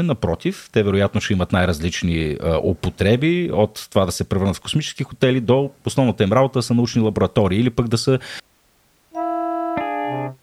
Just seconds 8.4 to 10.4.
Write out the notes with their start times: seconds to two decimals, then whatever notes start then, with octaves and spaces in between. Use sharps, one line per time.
9.15 E4 F5
9.77 D4 G#4
10.07 C3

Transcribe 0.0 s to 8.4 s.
Напротив, те вероятно ще имат най-различни а, употреби, от това да се превърнат в космически хотели до основната им работа са научни лаборатории или пък да са